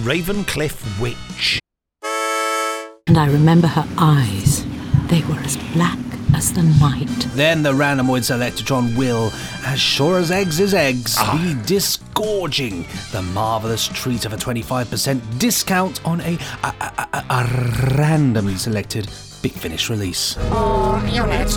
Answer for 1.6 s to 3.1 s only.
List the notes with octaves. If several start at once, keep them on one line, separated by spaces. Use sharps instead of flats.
E4 A4 C#5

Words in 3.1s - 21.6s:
And I remember her eyes. They were as black as the night. Then the randomoid selectron will, as sure as eggs is eggs, Ah. be disgorging the marvellous treat of a 25% discount on a, a, a, a- a randomly selected Big Finish release. All units